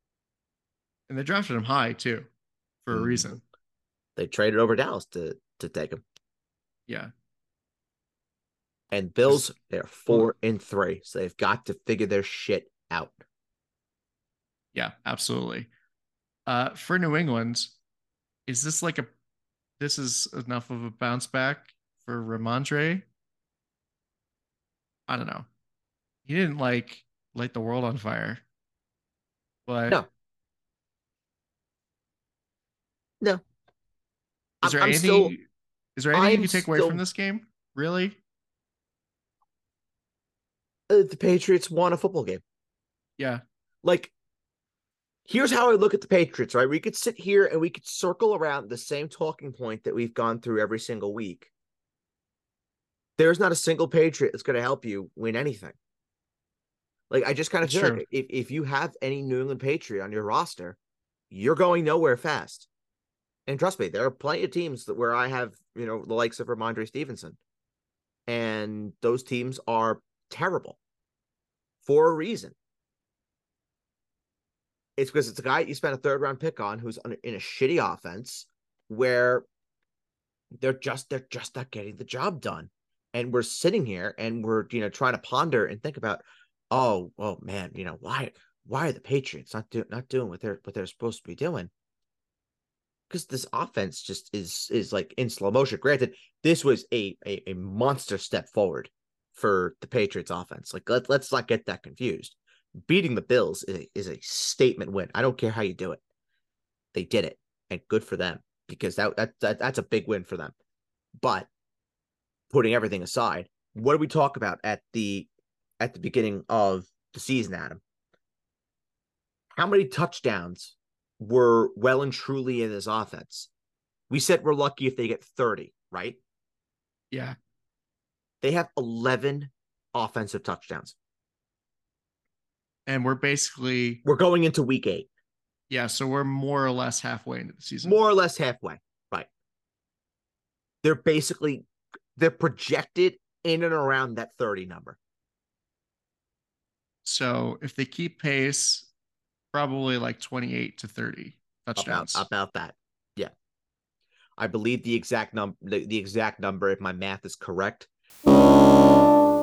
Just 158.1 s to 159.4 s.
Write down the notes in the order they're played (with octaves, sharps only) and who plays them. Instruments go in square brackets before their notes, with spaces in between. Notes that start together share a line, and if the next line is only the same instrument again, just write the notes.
[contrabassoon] C#2 [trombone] D4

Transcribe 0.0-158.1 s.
And they drafted him high too for a Mhm. reason. They traded over Dallas to to take him. Yeah. And Bills, they're four and three, so they've got to figure their shit out. Yeah, absolutely. Uh, for New England, is this like a this is enough of a bounce back for Rhamondre? I don't know. He didn't like light the world on fire. But No. No. is there I'm- anything still- is there anything you I'm can take away from this game? Really? Uh, the Patriots won a football game. Yeah. like here's how I look at the Patriots, right? We could sit here and we could circle around the same talking point that we've gone through every single week. There's not a single Patriot that's going to help you win anything. Like I just kind of feel like if, if you have any New England Patriot on your roster, you're going nowhere fast. And trust me, there are plenty of teams that where I have, you know, the likes of Rhamondre Stevenson. And those teams are terrible for a reason. It's because it's a guy you spent a third round pick on who's in a shitty offense where they're just they're just not getting the job done. And we're sitting here and we're you know trying to ponder and think about, oh, oh man, you know why why are the Patriots not doing not doing what they're what they're supposed to be doing? Because this offense just is is like in slow motion. Granted, this was a, a a monster step forward for the Patriots offense. Like let, let's not get that confused. Beating the Bills is a, is a statement win. I don't care how you do it. They did it, and good for them because that, that, that that's a big win for them. But putting everything aside, what did we talk about at the at the beginning of the season, Adam? How many touchdowns were well and truly in this offense? We said we're lucky if they get 30, right? Yeah. They have 11 offensive touchdowns. And we're basically We're going into week eight, yeah, so we're more or less halfway into the season. more or less halfway, right? They're basically they're projected in and around that 30 number. So if they keep pace, probably like 28 to 30 About, touchdowns. about that. Yeah. I believe the exact number the, the exact number, if my math is correct,